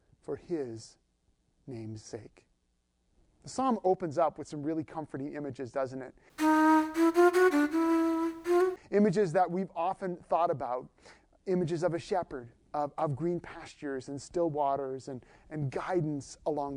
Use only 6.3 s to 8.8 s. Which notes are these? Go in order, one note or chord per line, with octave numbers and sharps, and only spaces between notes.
D#4
E4
F4
F#4
D4
E4
F4
F#4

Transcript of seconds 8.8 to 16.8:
Images that we've often thought about images of a shepherd, of, of, green pastures and still waters and, and guidance along